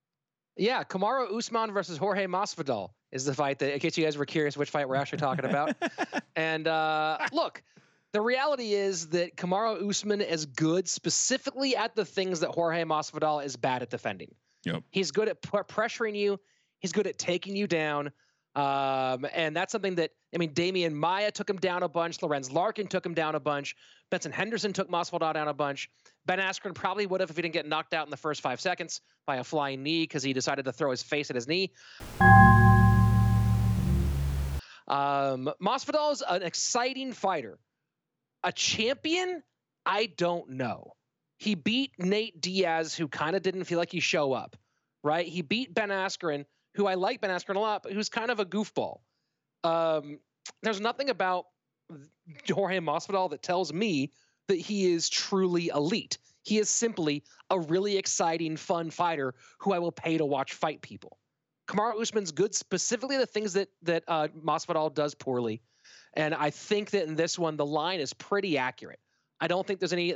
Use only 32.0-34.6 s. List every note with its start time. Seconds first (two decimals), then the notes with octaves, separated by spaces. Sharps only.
32.20 C2 A2 F#3 G5 C6 G#6
33.78 C#2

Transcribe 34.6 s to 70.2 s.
Um, Masvidal is an exciting fighter. A champion, I don't know. He beat Nate Diaz, who kind of didn't feel like he show up, right? He beat Ben Askren, who I like Ben Askren a lot, but who's kind of a goofball. Um, there's nothing about Jorge Masvidal that tells me that he is truly elite. He is simply a really exciting, fun fighter who I will pay to watch fight people. Kamaru Usman's good, specifically the things that that uh, Masvidal does poorly, and I think that in this one the line is pretty accurate. I don't think there's any.